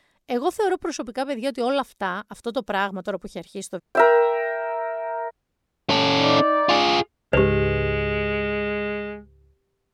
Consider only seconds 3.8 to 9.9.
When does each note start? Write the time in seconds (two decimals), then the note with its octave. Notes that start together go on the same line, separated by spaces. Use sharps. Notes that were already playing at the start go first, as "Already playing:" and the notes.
3.95 A#4 E5 G5
5.90 C#4 A4
6.19 D#4 D5
6.69 F4 G#4
7.33 C#2 G#2 G#3 G4 B4